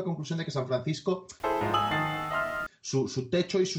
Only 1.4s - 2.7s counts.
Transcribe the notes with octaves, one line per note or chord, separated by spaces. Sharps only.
E4 G#4 A4 C5 E5
G#2 F3
G#5 D#6 E6 F#7
D#3 F#5 A5 A6 C7
D#5 E5 C6 F6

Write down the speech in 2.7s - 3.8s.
su, techo y su